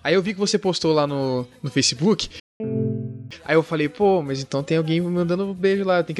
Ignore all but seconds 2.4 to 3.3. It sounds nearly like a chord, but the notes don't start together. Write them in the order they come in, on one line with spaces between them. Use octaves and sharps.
A3 C3 A2